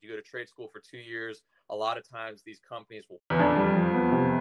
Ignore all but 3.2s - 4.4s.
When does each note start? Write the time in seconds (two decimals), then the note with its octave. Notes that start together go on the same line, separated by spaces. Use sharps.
3.30 E2
3.39 F2 D4
3.57 G3
3.76 F3
3.94 B3
4.12 C3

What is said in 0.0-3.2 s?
You go to trade school for two years a lot of times these companies will